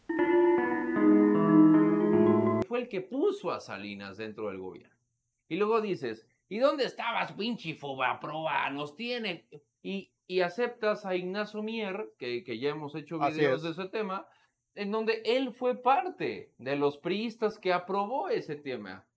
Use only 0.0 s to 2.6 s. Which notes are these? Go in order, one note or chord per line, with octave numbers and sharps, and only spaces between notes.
E4
D4 F4
E4
B3
E4
G#3 D#4
E4
E3
D#4
G#3 E4
F4
A2
F#4
F#4